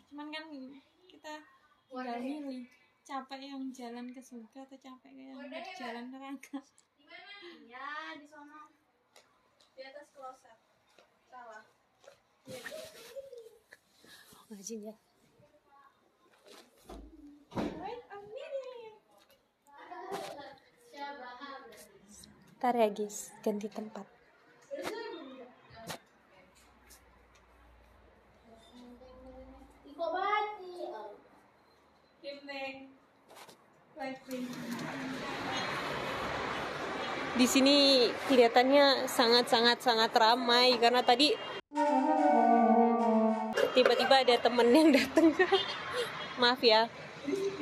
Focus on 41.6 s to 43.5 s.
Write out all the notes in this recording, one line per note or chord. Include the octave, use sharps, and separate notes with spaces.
D4 A#5
C4 A5
G5
D#4
D4 F#5
A#3
A#3
A3
A#3
A3 A#5
A5
F#5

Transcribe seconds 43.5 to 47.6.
tiba-tiba ada temen yang datang. Maaf ya.